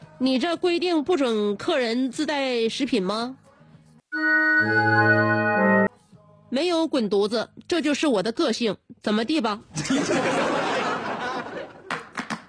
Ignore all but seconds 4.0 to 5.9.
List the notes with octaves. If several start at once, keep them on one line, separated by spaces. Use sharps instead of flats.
D#4 F#6
A2 G#4 G#6
D#5 G#5 C6
G3 A4 C5 D#5